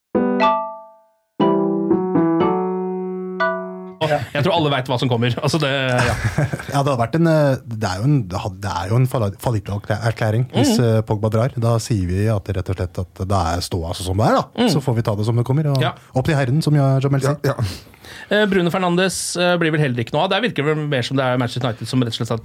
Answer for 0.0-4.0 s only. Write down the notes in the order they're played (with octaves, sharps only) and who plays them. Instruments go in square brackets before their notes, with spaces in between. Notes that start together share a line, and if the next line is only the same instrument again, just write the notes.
[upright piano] G3 B3
[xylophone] E5 A5 D6
[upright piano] E3 G3 [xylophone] G4 C5 E5 G5 B5
[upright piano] F#3
E3
[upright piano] F#3 [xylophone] A4 D5 F#5 A5 D6
[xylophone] E5 B5 D6 F#6